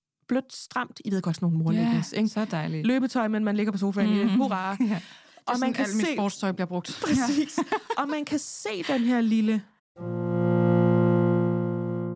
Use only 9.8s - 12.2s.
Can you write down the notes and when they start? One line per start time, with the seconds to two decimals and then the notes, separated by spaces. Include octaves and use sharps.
10.01 A#2 F3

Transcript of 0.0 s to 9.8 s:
blødt, stramt. I ved godt sådan nogle morlæggings, ja, ikke? så dejligt. Løbetøj, men man ligger på sofaen mm-hmm. i det. Hurra! Ja. Og man kan alt mit se, sportstøj bliver brugt. præcis, og man kan se den her lille